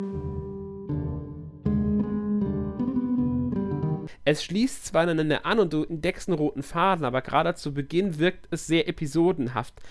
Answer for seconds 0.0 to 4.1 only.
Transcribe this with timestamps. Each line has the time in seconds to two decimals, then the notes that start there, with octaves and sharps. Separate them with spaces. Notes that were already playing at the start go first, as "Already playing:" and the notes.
Already playing: G3
0.13 F1 D#2 D3
0.89 F1 D#2 D3
1.65 F1 D#2 D3 G#3
1.99 B3
2.03 G#3
2.41 F1 D#2 D3 G3
2.79 B3
2.88 C4
2.96 B3
3.18 F1 D#2 D3 B3
3.52 G#3
3.56 G3
3.71 D3
3.83 D#3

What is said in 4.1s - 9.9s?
Es schließt zwar aneinander an und du entdeckst einen roten Faden, aber gerade zu Beginn wirkt es sehr episodenhaft,